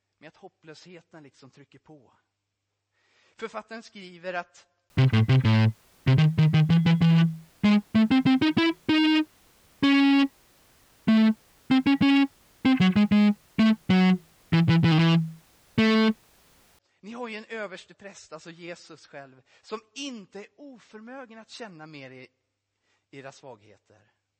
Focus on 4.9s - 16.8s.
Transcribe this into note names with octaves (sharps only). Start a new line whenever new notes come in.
C3
A2
C3
A2
C3
D#3
D#3
D#3
E3
E3
E3
G#3
A3
C4
C4
D#4
E4
D#4
C#4
A3
C4
C#4
C#4
C4
F#3
G#3
G#3
A3
F#3
E3
E3
E3
D#3
E3
A3